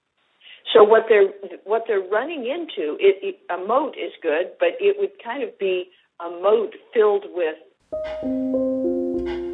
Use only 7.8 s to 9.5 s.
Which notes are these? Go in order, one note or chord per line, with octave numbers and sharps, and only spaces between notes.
D#5
C4
C5
F4
F4